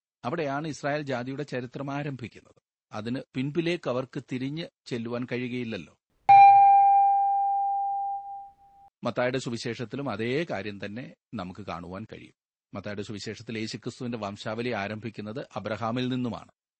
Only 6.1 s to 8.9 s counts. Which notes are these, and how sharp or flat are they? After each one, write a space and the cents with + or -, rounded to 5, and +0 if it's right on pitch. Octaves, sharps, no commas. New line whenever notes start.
G5 +25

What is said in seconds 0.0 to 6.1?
അവിടെയാണ് ഇസ്രായേൽ ജാതിയുടെ ചരിത്രം ആരംഭിക്കുന്നത്. അതിന് പിൻപിലേക്ക് അവർക്ക് തിരിഞ്ഞ് ചെല്ലുവാൻ കഴിയുകയില്ലല്ലോ.